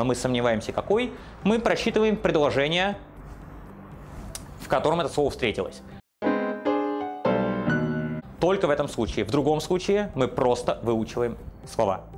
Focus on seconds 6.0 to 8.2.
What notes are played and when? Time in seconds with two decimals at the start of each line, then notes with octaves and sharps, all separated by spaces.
6.22 G#3 B3 C4
6.65 D4 G#4 C5
7.01 F#5
7.25 B1 G3 A4 C5 C6
7.66 D#2 B2 F#6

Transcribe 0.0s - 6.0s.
мы сомневаемся какой, мы просчитываем предложение, в котором это слово встретилось.